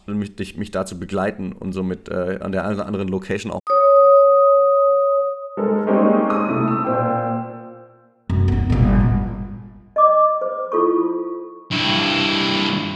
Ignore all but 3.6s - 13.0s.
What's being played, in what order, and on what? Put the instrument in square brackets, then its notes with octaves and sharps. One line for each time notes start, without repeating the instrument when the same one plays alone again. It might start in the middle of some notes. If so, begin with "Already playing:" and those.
[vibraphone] C#5 D#6
[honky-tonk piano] G#3 A4 A#4
G3 G#3 A#3 C4 C#4 D#4
D#6
C3 A3 E4
E6
A#2 C5 G5
[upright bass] F#2
B3 D#4
G1 A#2
G#3
[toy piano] D#5 D6
C5
E4 F4 A4 C#6
[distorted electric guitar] G2 E4